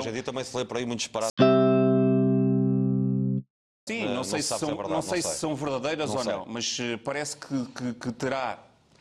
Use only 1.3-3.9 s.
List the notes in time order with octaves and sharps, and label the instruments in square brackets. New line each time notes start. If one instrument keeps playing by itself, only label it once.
[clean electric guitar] C2 C4 G4 E5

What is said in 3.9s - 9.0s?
Sim, não, sei, se, são, é verdade, não sei, se são verdadeiras não ou sei. não, mas uh, parece que, que, que terá